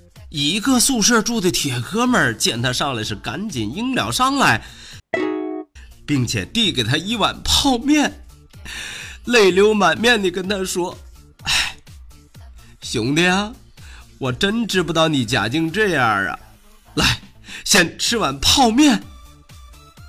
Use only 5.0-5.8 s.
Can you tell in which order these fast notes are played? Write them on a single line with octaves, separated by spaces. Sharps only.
E5 F#4 D#4 G#4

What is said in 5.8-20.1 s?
并且递给他一碗泡面，泪流满面的跟他说：“哎，兄弟啊，我真知不道你家境这样啊！来，先吃碗泡面。”